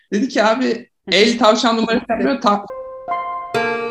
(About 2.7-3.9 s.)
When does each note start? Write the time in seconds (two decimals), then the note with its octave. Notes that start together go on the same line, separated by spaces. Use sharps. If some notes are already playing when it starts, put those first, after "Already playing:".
Already playing: C5
3.08 F5 C6
3.54 A#3 A4